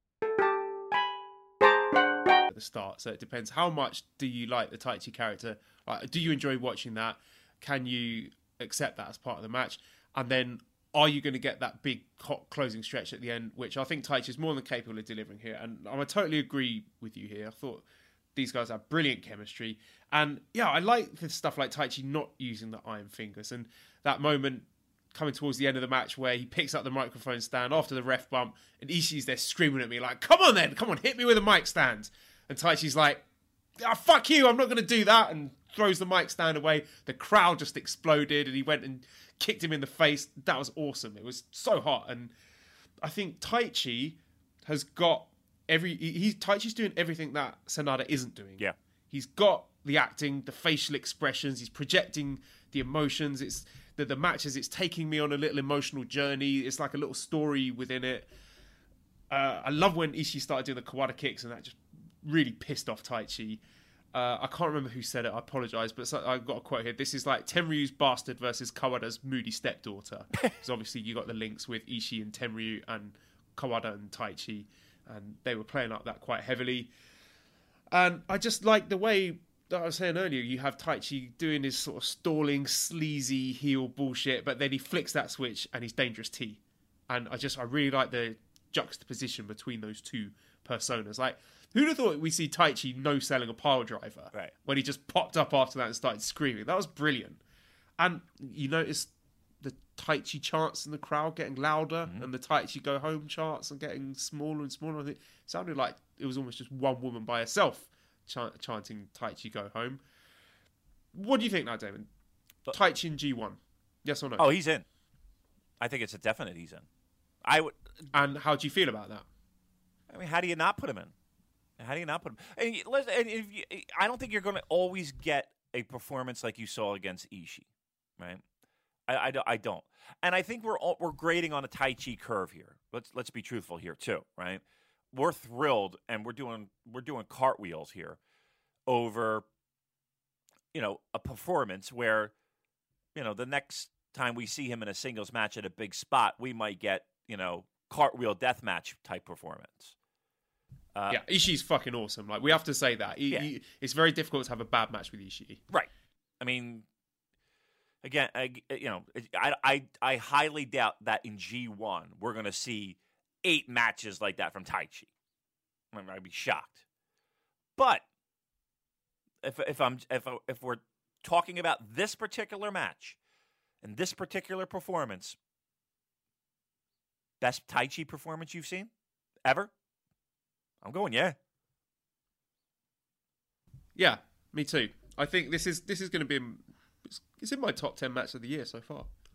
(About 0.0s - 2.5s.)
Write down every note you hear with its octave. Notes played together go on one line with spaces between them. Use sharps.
A4
G4 A5
G#5 B5
G#4 C5 A5 A#5 D6
D4 C5 F#5
F#4 D#5 G5 A#5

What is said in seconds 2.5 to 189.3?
at the start. So it depends how much do you like the Taichi character. Like, do you enjoy watching that? Can you accept that as part of the match? And then are you going to get that big closing stretch at the end, which I think Taichi is more than capable of delivering here? And I totally agree with you here. I thought these guys have brilliant chemistry. And yeah, I like the stuff like Taichi not using the iron fingers and that moment coming towards the end of the match where he picks up the microphone stand after the ref bump and Ishii's there screaming at me like, come on then, come on, hit me with a mic stand. And Taichi's like, oh, fuck you, I'm not going to do that. And throws the mic stand away. The crowd just exploded and he went and kicked him in the face. That was awesome. It was so hot. And I think Taichi has got every, he's, Taichi's doing everything that Sanada isn't doing. Yeah. He's got the acting, the facial expressions, he's projecting the emotions. It's the, the matches, it's taking me on a little emotional journey. It's like a little story within it. Uh, I love when Ishii started doing the Kawada kicks, and that just really pissed off Taichi. Uh, I can't remember who said it. I apologise, but so, I've got a quote here. This is like Tenryu's bastard versus Kawada's moody stepdaughter. Because obviously you got the links with Ishii and Tenryu and Kawada and Taichi, and they were playing up that quite heavily. And I just like the way I was saying earlier. You have Taichi doing his sort of stalling, sleazy heel bullshit, but then he flicks that switch and he's dangerous T. And I just I really like the juxtaposition between those two personas. Like, who'd have thought we see Taichi no selling a pile driver right. when he just popped up after that and started screaming? That was brilliant. And you notice the Taichi chants in the crowd getting louder Mm-hmm. and the Taichi go home chants and getting smaller and smaller. It sounded like it was almost just one woman by herself ch- chanting Taichi go home. What do you think now, Damon? But- Taichi in G1. Yes or no? Oh, he's in. I think it's a definite he's in. I would. And how do you feel about that? I mean, how do you not put him in? How do you not put him? And, listen, and if you, I don't think you're going to always get a performance like you saw against Ishii, right? I, I, don't- I don't, and I think we're all, we're grading on a Taichi curve here. Let's let's be truthful here too, right? We're thrilled, and we're doing we're doing cartwheels here over, you know, a performance where, you know, the next time we see him in a singles match at a big spot, we might get you know cartwheel death match type performance. Uh, yeah, Ishii's fucking awesome. Like we have to say that. He, Yeah. he- it's very difficult to have a bad match with Ishii. Right. I mean, again, I, you know, I, I, I highly doubt that in G1 we're going to see eight matches like that from Taichi. I mean, I'd be shocked. But if if I'm if if we're talking about this particular match and this particular performance, best Taichi performance you've seen ever, I'm going yeah. Yeah, me too. I think this is this is going to be it's, it's in my top ten match of the year so far.